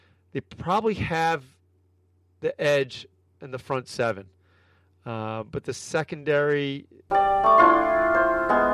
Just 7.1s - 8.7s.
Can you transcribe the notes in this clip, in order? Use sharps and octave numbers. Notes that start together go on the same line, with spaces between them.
G3 D5
A3 D6
D4 E4 F4 C6
C5
G#3 B3 G#4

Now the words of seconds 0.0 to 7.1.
They probably have the edge in the front seven, uh, but the secondary,